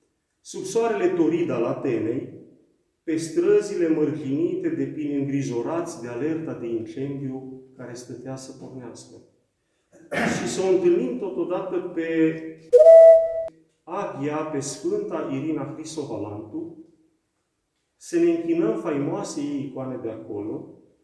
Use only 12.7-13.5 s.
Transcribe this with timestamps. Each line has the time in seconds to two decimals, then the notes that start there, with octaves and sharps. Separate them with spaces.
12.73 B4
12.79 D#5
12.84 E5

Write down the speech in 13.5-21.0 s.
Aghia, pe Sfânta Irina Crisovalantu, să ne închinăm faimoase ei icoane de acolo,